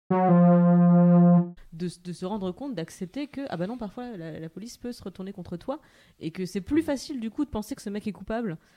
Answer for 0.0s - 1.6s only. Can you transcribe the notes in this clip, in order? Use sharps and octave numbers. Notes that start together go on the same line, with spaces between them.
F#3
F3